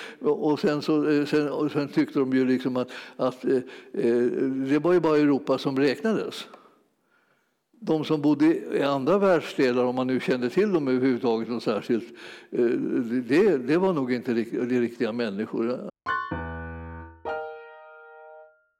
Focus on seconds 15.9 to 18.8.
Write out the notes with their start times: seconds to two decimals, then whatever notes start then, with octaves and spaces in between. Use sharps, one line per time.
16.06 C6 C#6 F#6 A6
16.31 E2
17.25 A#4 D#5 G5 F6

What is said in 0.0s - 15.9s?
och sen, så, eh, sen, och sen tyckte de ju liksom att, att eh, det var ju bara Europa som räknades de som bodde i andra världsdelar, om man nu kände till dem överhuvudtaget något särskilt, eh, det, det var nog inte de riktiga människor.